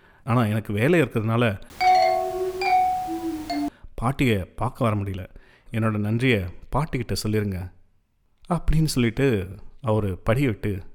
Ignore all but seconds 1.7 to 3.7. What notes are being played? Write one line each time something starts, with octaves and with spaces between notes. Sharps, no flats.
F#4 F#5
F5
E5
F5
G5
F#5
E4
D#4
D4 F5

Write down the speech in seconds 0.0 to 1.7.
ஆனால் எனக்கு வேலை இருக்கிறதுனால